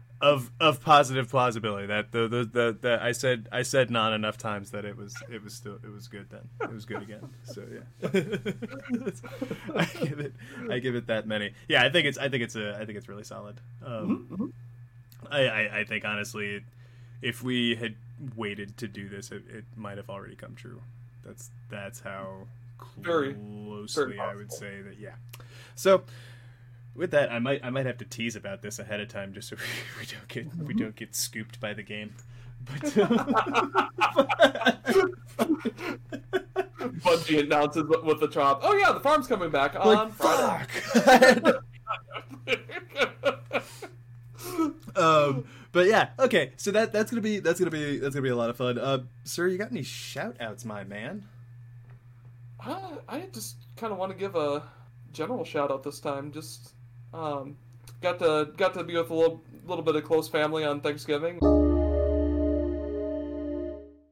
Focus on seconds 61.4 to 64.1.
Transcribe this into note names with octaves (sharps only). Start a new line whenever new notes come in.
D2 D4 F4 G#4 D5 D#5